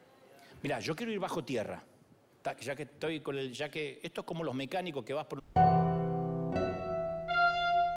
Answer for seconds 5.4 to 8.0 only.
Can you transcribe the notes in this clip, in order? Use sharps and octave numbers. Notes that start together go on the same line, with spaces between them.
C3 E3 F#5
F#4 E5
F5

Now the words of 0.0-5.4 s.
Mira, yo quiero ir bajo tierra. Ya que estoy con el, ya que esto es como los mecánicos que vas por